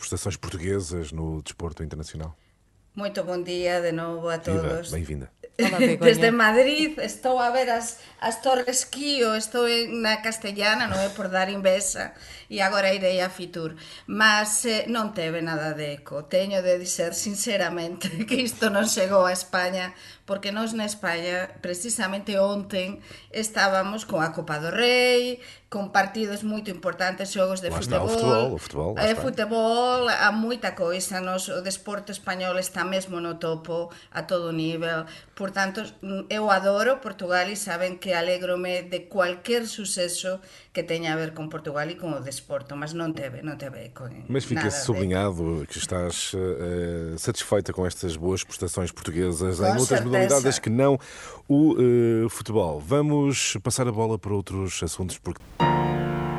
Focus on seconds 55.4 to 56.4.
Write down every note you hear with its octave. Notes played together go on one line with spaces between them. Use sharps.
D2 D3 F3 A#3 A#5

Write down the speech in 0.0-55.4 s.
prestações portuguesas no desporto internacional? Muito bom dia de novo a todos. bem-vinda. Begonha. Desde Madrid estou a ver as, as Torres Kio, estou na Castellana, non é por dar invexa, e agora irei a Fitur. Mas eh, non teve nada de eco. Teño de dizer sinceramente que isto non chegou a España, porque nós na España, precisamente ontem, estábamos con a Copa do Rei, con partidos moito importantes, xogos de Lá está, o futebol. futebol, o futebol, Eh, futebol, há moita coisa, nos, o desporto español está mesmo no topo a todo nível. Por tanto, mm, eu adoro Portugal e saben que alegrome de cualquier suceso que teña a ver con Portugal e con o desporto, mas non teve, non teve en Mas fica nada de- sublinhado que estás eh, satisfeita com estas boas prestações portuguesas Com em outras certeza. modalidades que não o eh, futebol. Vamos passar a bola para outros assuntos porque